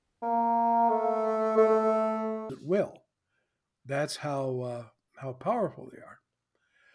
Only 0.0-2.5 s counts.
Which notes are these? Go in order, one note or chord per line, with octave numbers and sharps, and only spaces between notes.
A#3
A3
A3